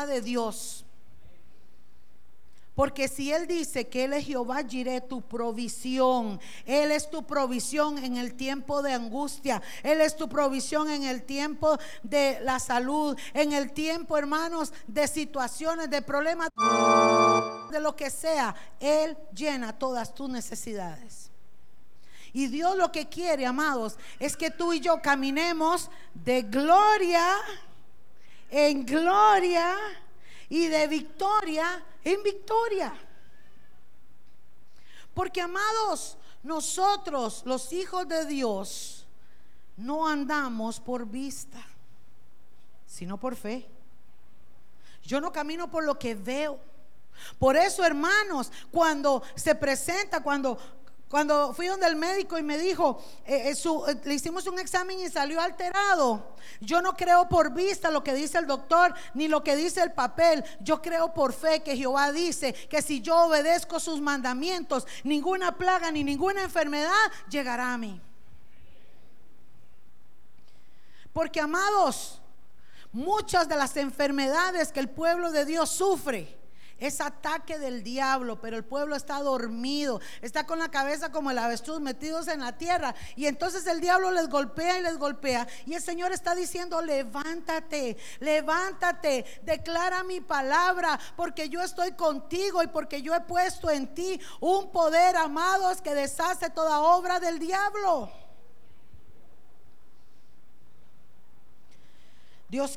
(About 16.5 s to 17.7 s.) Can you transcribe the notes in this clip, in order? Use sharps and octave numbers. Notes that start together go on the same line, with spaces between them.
A#2 A3 D6